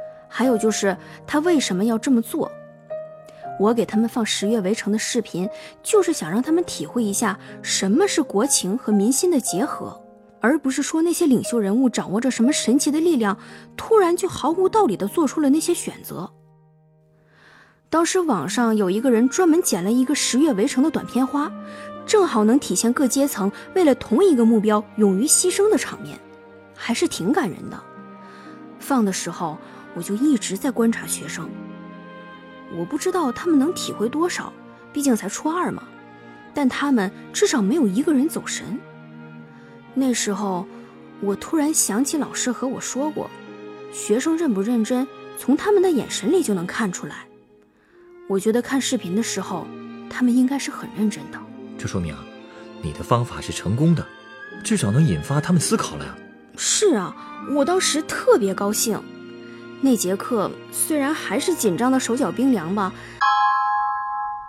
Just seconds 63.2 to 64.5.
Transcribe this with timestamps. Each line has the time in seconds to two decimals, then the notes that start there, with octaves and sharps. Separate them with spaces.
63.21 G#5 C6 C#6 E6 G#6